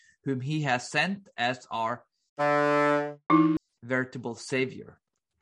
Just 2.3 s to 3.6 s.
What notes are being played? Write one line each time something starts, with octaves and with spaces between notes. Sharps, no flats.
D3
E3 D#4 E4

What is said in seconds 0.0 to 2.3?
whom He has sent as our